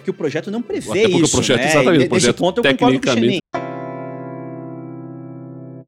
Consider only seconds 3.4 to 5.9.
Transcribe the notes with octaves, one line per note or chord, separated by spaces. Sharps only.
C3 E3 C#4 E4 F4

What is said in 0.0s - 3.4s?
porque o projeto não prevê Até porque isso. O projeto, né? exatamente, o projeto ponto, tecnicamente